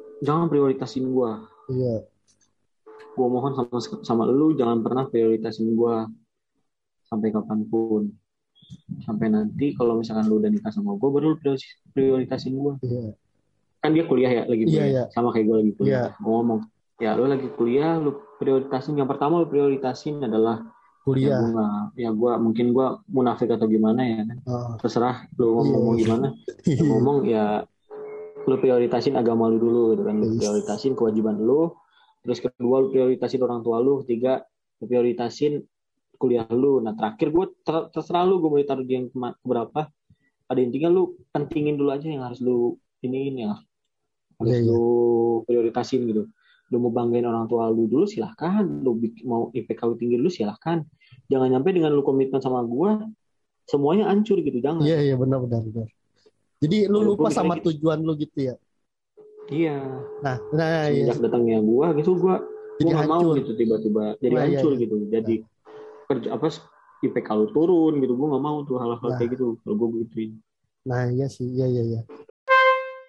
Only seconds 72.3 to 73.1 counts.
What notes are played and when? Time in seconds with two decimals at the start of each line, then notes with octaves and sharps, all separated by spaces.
72.50 C5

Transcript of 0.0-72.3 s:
jangan prioritasin gue iya. Gue mohon sama sama lu jangan pernah prioritasin gue sampai kapan pun sampai nanti kalau misalkan lu udah nikah sama gue baru lu prioritas- prioritasin gue iya. Kan dia kuliah ya lagi Iya, kuliah. iya. sama kayak gue lagi kuliah. Gue ngomong ya lu lagi kuliah lu prioritasin. Yang pertama lu prioritasin adalah ya kuliah. gue nggak ya gue mungkin gue munafik atau gimana ya kan. Ah, terserah lu ngomong Iya, mau iya. gimana. Lu ngomong ya lu prioritasin agama lu dulu gitu kan. Lu prioritasin kewajiban lu. Terus kedua lu prioritasin orang tua lu. Ketiga lu prioritasin kuliah lu. Nah terakhir gue ter- terserah lu gue mau ditaruh di yang keberapa. Pada intinya lu pentingin dulu aja yang harus lu iniin yang harus Iya, iya. lu prioritasin gitu. Lu mau banggain orang tua lu dulu silahkan. Lu mau IPK lu tinggi dulu silahkan. Jangan nyampe dengan lu komitmen sama gue semuanya hancur gitu jangan. Iya iya benar benar benar. Jadi lu Kalau lupa sama mikirnya tujuan lu gitu ya? Iya, nah nah iya. Sejak datangnya gua gitu gua jadi gua mau gitu tiba-tiba jadi Nah, iya, hancur iya. gitu. Jadi kerja apa IPK lu turun gitu. Gua nggak mau tuh hal-hal Nah. kayak gitu. Kalau gua begituin. Nah iya sih, iya iya iya.